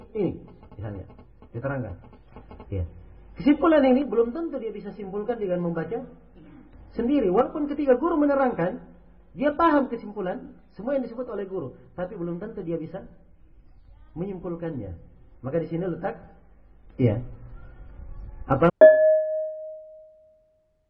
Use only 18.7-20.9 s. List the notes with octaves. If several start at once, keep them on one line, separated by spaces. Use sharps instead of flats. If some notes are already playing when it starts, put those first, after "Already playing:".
D#5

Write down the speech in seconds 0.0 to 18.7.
ini. Misalnya, diterangkan. Ya. Kesimpulan ini belum tentu dia bisa simpulkan dengan membaca sendiri. Walaupun ketika guru menerangkan, dia paham kesimpulan, semua yang disebut oleh guru. Tapi belum tentu dia bisa menyimpulkannya. Maka di sini letak, ya, apa